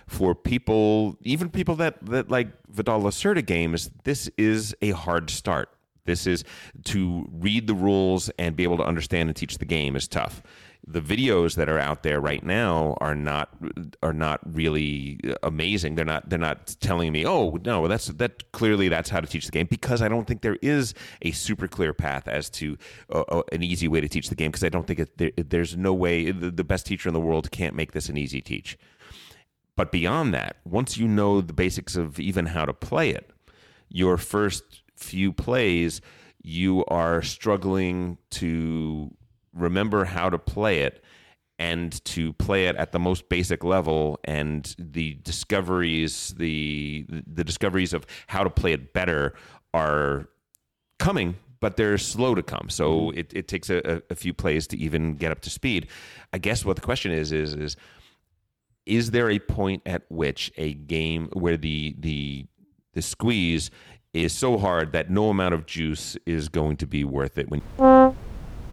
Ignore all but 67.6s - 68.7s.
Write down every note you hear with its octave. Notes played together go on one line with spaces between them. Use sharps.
C4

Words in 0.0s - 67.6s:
for people even people that that like Vital Lacerda games this is a hard start this is to read the rules and be able to understand and teach the game is tough the videos that are out there right now are not are not really amazing. They're not they're not telling me, oh no, that's that clearly that's how to teach the game because I don't think there is a super clear path as to uh, uh, an easy way to teach the game because I don't think it, there, there's no way the, the best teacher in the world can't make this an easy teach. But beyond that, once you know the basics of even how to play it, your first few plays, you are struggling to remember how to play it and to play it at the most basic level and the discoveries the the discoveries of how to play it better are coming but they're slow to come. So mm-hmm. it, it takes a, a few plays to even get up to speed. I guess what the question is is is is there a point at which a game where the the the squeeze is so hard that no amount of juice is going to be worth it when